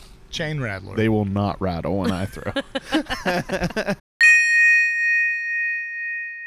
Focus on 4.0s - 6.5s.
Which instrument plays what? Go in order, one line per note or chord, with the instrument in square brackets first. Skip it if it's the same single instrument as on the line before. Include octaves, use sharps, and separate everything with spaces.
[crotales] A#6 D#7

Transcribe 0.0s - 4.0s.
chain rattler. They will not rattle when I throw.